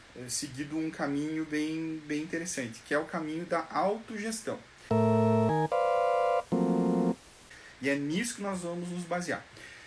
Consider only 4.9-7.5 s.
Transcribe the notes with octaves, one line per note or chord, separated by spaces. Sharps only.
A2 A3 A#4 E5
D#3 A#4 G#5
B4 C5 D5 F5
F3 F#3 A3 A#3 C4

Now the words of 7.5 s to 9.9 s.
E é nisso que nós vamos nos basear.